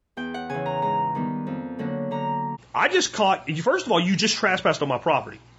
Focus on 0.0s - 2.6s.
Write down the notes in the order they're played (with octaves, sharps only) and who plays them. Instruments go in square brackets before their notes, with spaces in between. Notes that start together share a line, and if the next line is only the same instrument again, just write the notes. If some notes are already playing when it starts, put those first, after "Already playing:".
[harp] E2 G5
F#5
C#3 E3 G#5
A#5
G#2 A#5
D#3 G3 B3
F2
D3 F#3 A#3 D4
D3 A#5